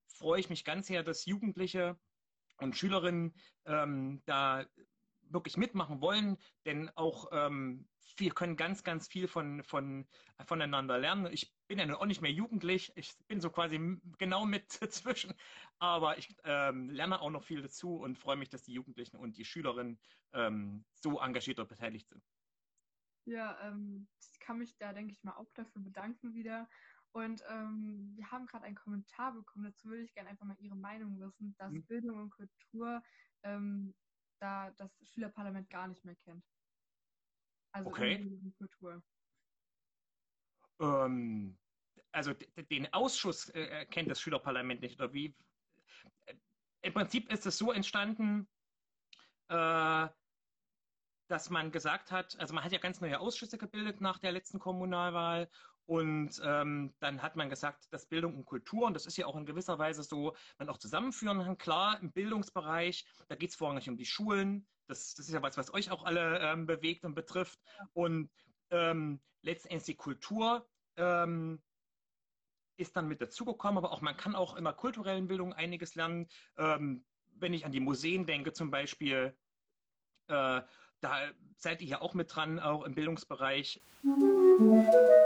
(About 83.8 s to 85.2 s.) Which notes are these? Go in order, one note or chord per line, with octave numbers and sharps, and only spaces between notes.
C#4
G4
F#4
A3
E5
B4
D#5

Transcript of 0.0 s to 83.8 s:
freue ich mich ganz sehr, dass Jugendliche und Schülerinnen ähm, da wirklich mitmachen wollen, denn auch ähm, wir können ganz, ganz viel von, von, voneinander lernen. Ich bin ja auch nicht mehr jugendlich, ich bin so quasi genau mit dazwischen, aber ich ähm, lerne auch noch viel dazu und freue mich, dass die Jugendlichen und die Schülerinnen ähm, so engagiert und beteiligt sind. Ja, ähm, ich kann mich da, denke ich mal, auch dafür bedanken wieder. Und ähm, wir haben gerade einen Kommentar bekommen. Dazu würde ich gerne einfach mal Ihre Meinung wissen, dass mhm. Bildung und Kultur ähm, da das Schülerparlament gar nicht mehr kennt. Also okay. Kultur. Ähm, also den Ausschuss äh, kennt das Schülerparlament nicht, oder wie? Äh, Im Prinzip ist es so entstanden, äh, dass man gesagt hat, also man hat ja ganz neue Ausschüsse gebildet nach der letzten Kommunalwahl und ähm, dann hat man gesagt, dass Bildung und Kultur, und das ist ja auch in gewisser Weise so, man auch zusammenführen kann. Klar, im Bildungsbereich, da geht es vorrangig um die Schulen. Das, das ist ja was, was euch auch alle ähm, bewegt und betrifft. Und ähm, letztendlich die Kultur ähm, ist dann mit dazugekommen, aber auch man kann auch in der kulturellen Bildung einiges lernen. Ähm, wenn ich an die Museen denke zum Beispiel, äh, da seid ihr ja auch mit dran, auch im Bildungsbereich.